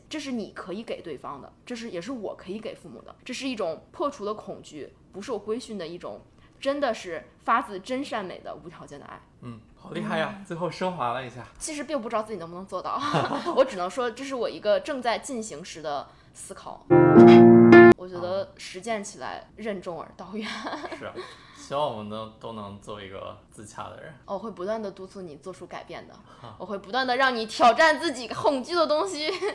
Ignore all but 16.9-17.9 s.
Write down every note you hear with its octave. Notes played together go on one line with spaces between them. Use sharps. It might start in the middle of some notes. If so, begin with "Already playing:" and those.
Already playing: F2 C3 D#3 C4 F4
A#2 F3
F4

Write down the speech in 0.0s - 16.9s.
这是你可以给对方的，这是也是我可以给父母的。这是一种破除了恐惧、不受规训的一种，真的是发自真善美的无条件的爱。嗯，好厉害呀！最后升华了一下。其实并不知道自己能不能做到，我只能说这是我一个正在进行时的思考。